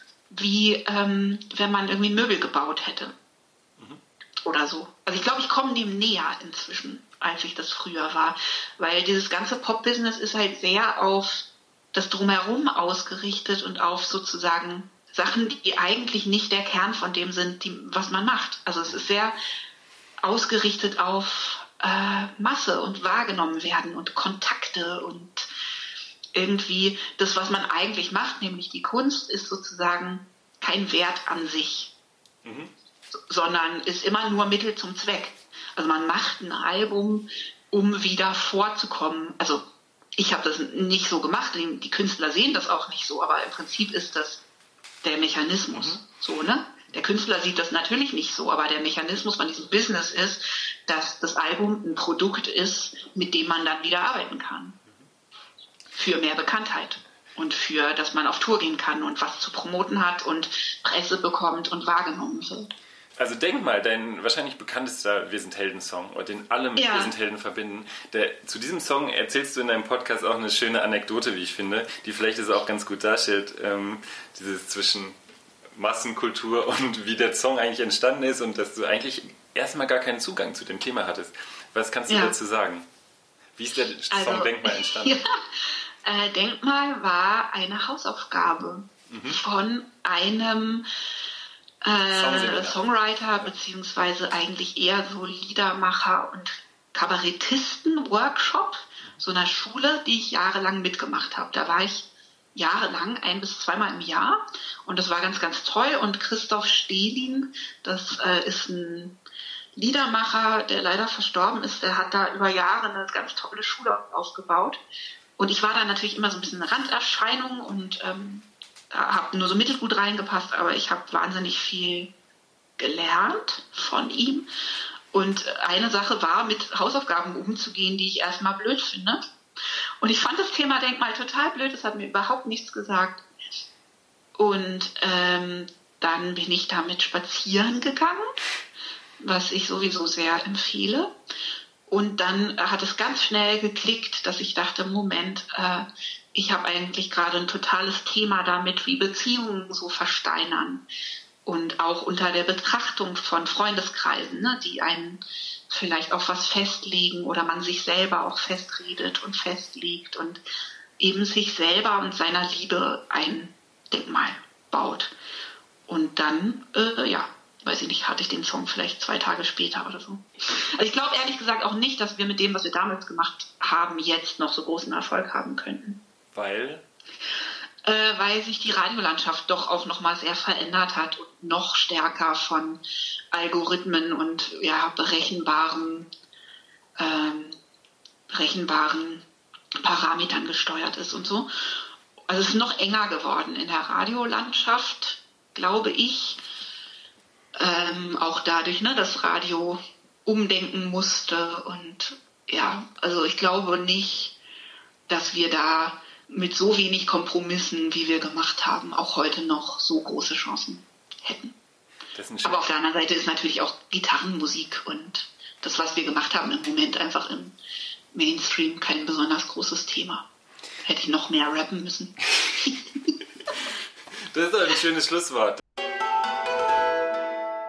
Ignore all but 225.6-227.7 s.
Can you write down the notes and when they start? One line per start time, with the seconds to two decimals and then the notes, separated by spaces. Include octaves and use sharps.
225.78 G4 C#5
226.00 A4
226.24 A3 B4
226.46 B4
226.59 A4
226.68 E4 B4
227.14 A3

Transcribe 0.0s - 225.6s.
wie ähm, wenn man irgendwie Möbel gebaut hätte. Oder so. Also ich glaube, ich komme dem näher inzwischen, als ich das früher war. Weil dieses ganze Pop-Business ist halt sehr auf das Drumherum ausgerichtet und auf sozusagen Sachen, die eigentlich nicht der Kern von dem sind, die, was man macht. Also es ist sehr ausgerichtet auf äh, Masse und wahrgenommen werden und Kontakte und irgendwie das, was man eigentlich macht, nämlich die Kunst, ist sozusagen kein Wert an sich, sondern ist immer nur Mittel zum Zweck. Also man macht ein Album, um wieder vorzukommen. Also ich habe das nicht so gemacht, die die Künstler sehen das auch nicht so, aber im Prinzip ist das der Mechanismus. So, ne? Der Künstler sieht das natürlich nicht so, aber der Mechanismus von diesem Business ist, dass das Album ein Produkt ist, mit dem man dann wieder arbeiten kann. Für mehr Bekanntheit und für, dass man auf Tour gehen kann und was zu promoten hat und Presse bekommt und wahrgenommen wird. Also denk mal, dein wahrscheinlich bekanntester Wir sind Helden-Song, oder den alle mit Ja. Wir sind Helden verbinden. Der, zu diesem Song erzählst du in deinem Podcast auch eine schöne Anekdote, wie ich finde, die vielleicht das auch ganz gut darstellt, ähm, dieses zwischen Massenkultur und wie der Song eigentlich entstanden ist und dass du eigentlich erstmal gar keinen Zugang zu dem Thema hattest. Was kannst du Ja. dazu sagen? Wie ist der Song Also, Denkmal entstanden? Ja, äh, Denkmal war eine Hausaufgabe von einem äh. Songwriter, beziehungsweise eigentlich eher so Liedermacher und Kabarettisten-Workshop, so einer Schule, die ich jahrelang mitgemacht habe. Da war ich jahrelang, ein bis zweimal im Jahr und das war ganz, ganz toll. Und Christoph Stehlin, das äh, ist ein Liedermacher, der leider verstorben ist, der hat da über Jahre eine ganz tolle Schule aufgebaut. Und ich war da natürlich immer so ein bisschen eine Randerscheinung und ähm, habe nur so mittelgut reingepasst, aber ich habe wahnsinnig viel gelernt von ihm. Und eine Sache war, mit Hausaufgaben umzugehen, die ich erstmal blöd finde. Und ich fand das Thema Denkmal total blöd, es hat mir überhaupt nichts gesagt. Und ähm, dann bin ich damit spazieren gegangen, was ich sowieso sehr empfehle. Und dann hat es ganz schnell geklickt, dass ich dachte, Moment, äh, ich habe eigentlich gerade ein totales Thema damit, wie Beziehungen so versteinern. Und auch unter der Betrachtung von Freundeskreisen, ne, die einen vielleicht auf was festlegen oder man sich selber auch festredet und festlegt und eben sich selber und seiner Liebe ein Denkmal baut. Und dann, äh, ja, weiß ich nicht, hatte ich den Song vielleicht zwei Tage später oder so. Also ich glaube ehrlich gesagt auch nicht, dass wir mit dem, was wir damals gemacht haben, jetzt noch so großen Erfolg haben könnten. Weil Äh, weil sich die Radiolandschaft doch auch nochmal sehr verändert hat und noch stärker von Algorithmen und ja, berechenbaren, ähm, berechenbaren Parametern gesteuert ist und so. Also es ist noch enger geworden in der Radiolandschaft, glaube ich. Ähm, auch dadurch, ne, dass Radio umdenken musste und ja, also ich glaube nicht, dass wir da mit so wenig Kompromissen, wie wir gemacht haben, auch heute noch so große Chancen hätten. Aber auf der anderen Seite ist natürlich auch Gitarrenmusik und das, was wir gemacht haben, im Moment einfach im Mainstream kein besonders großes Thema. Hätte ich noch mehr rappen müssen. Das ist doch ein schönes Schlusswort.